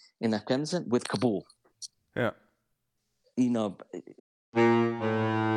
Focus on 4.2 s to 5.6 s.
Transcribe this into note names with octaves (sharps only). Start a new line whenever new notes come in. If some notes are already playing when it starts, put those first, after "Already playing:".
A#2
A2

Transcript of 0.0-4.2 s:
in Afghanistan, with Kabul. Yeah. you know,